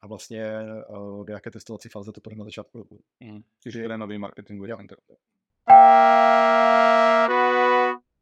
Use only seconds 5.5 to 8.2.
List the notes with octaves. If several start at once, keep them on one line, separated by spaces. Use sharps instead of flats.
A#3 E5 F5 G5
B3 F#4 B4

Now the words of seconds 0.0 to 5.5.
a vlastně uh, do jaké testovací fáze to bude na začátku roku. Mm. Takže je nový marketingový center.